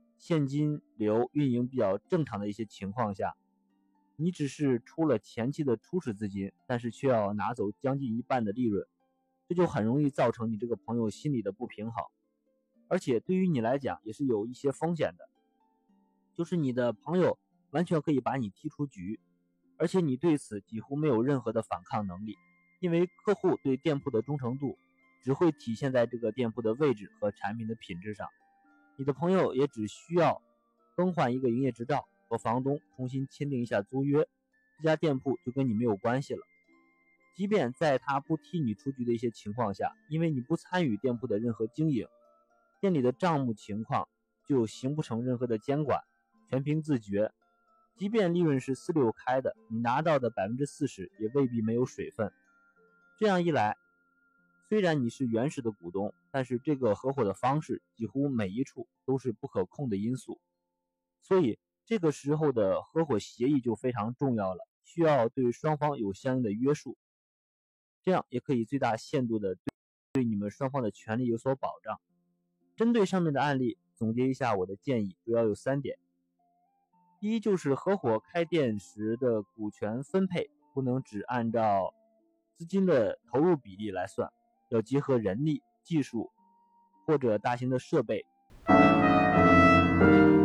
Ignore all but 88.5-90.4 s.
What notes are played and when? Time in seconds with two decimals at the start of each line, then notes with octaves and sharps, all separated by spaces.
88.68 A1 G2 E3 A3 C#4 E5
89.02 D#5
89.33 F#1 F2 C#3 E5
90.00 D#3 G3 A#3 F5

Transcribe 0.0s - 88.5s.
现金流运营比较正常的一些情况下，你只是出了前期的初始资金，但是却要拿走将近一半的利润，这就很容易造成你这个朋友心里的不平衡，而且对于你来讲也是有一些风险的，就是你的朋友完全可以把你踢出局。而且你对此几乎没有任何的反抗能力，因为客户对店铺的忠诚度只会体现在这个店铺的位置和产品的品质上。你的朋友也只需要更换一个营业执照，和房东重新签订一下租约，这家店铺就跟你没有关系了。即便在他不替你出局的一些情况下，因为你不参与店铺的任何经营，店里的账目情况就形不成任何的监管，全凭自觉。即便利润是四六开的，你拿到的百分之四十也未必没有水分。这样一来，虽然你是原始的股东，但是这个合伙的方式几乎每一处都是不可控的因素。所以这个时候的合伙协议就非常重要了，需要对双方有相应的约束，这样也可以最大限度的对对你们双方的权利有所保障。针对上面的案例，总结一下我的建议，主要有三点。第一就是合伙开店时的股权分配不能只按照资金的投入比例来算，要结合人力、技术或者大型的设备、